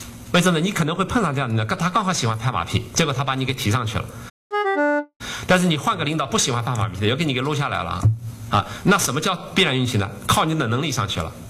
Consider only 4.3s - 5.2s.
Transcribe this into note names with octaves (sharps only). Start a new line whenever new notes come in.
G#4
G4
D4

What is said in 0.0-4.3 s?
为什么？你可能会碰上这样的人，他刚好喜欢拍马屁，结果他把你给提上去了。